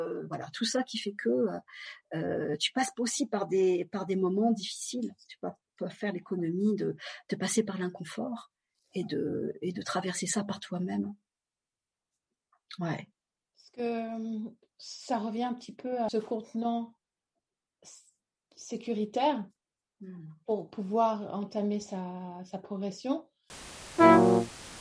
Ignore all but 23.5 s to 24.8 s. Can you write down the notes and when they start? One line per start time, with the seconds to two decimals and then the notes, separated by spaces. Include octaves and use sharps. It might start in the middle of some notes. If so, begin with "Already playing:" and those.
23.99 A#2 F#3 A#3 E4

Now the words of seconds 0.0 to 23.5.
voilà, tout ça qui fait que tu passes aussi par des, par des moments difficiles. Tu peux, faire l'économie de, de passer par l'inconfort et de, et de traverser ça par toi-même. Ouais. Parce que ça revient un petit peu à ce contenant sécuritaire. Pour pouvoir entamer sa, progression,